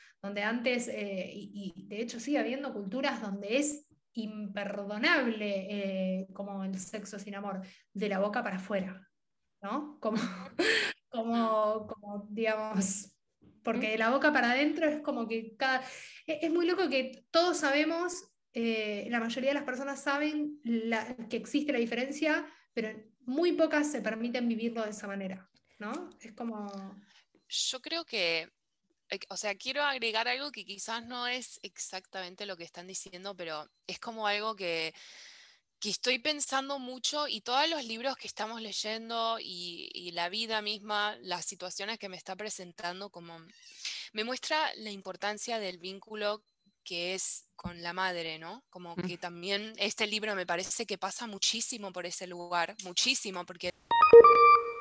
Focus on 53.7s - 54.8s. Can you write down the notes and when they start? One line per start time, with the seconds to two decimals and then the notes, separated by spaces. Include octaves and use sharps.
53.91 A#5
54.02 D#6
54.13 A#4
54.24 D6
54.35 D6